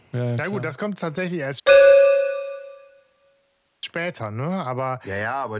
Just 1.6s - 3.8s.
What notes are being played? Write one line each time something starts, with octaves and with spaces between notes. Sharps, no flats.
C5 C#5 D6 F#6 D#7 E7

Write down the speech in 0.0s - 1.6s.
Ja, Na gut, das kommt tatsächlich erst